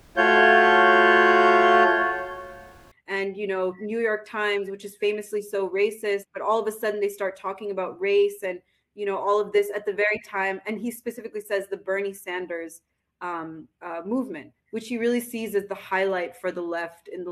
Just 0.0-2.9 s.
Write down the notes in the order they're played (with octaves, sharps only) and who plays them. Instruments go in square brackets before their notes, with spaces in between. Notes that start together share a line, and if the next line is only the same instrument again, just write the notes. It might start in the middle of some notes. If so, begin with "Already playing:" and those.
[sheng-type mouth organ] A3 F4 F#4 C#5 G6